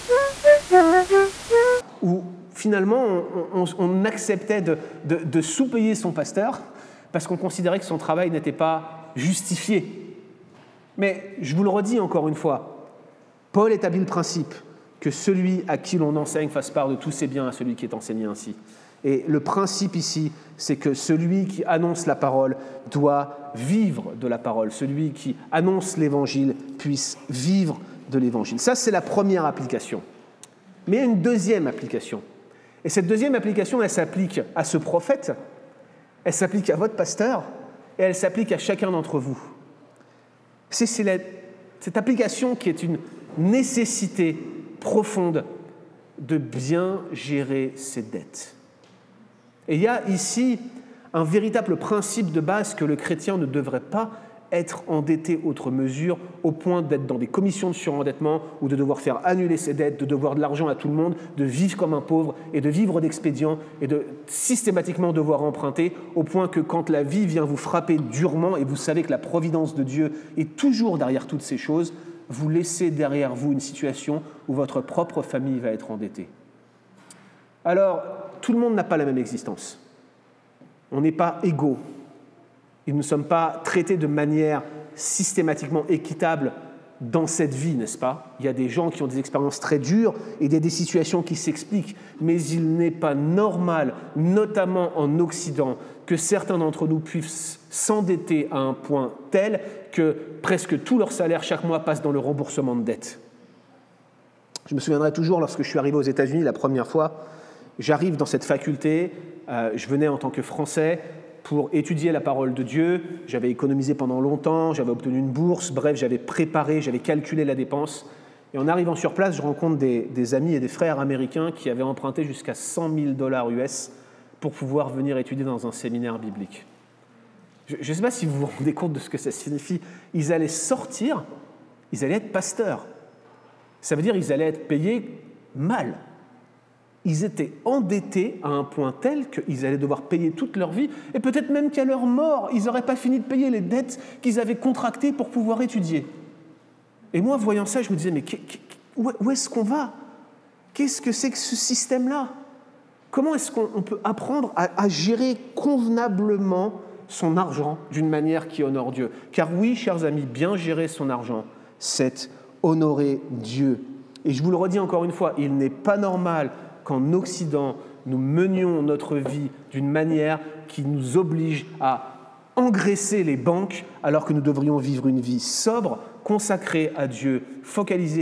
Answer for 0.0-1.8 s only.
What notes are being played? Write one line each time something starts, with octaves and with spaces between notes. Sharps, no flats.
B4
C#5
D5
F#4
E4
F#4
G4
A#4
B4